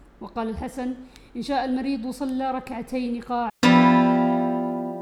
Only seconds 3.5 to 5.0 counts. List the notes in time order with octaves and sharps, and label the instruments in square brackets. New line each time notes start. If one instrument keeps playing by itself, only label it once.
[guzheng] F3 G3 E4 [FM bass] B3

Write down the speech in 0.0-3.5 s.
وقال الحسن إن شاء المريض صلى ركعتين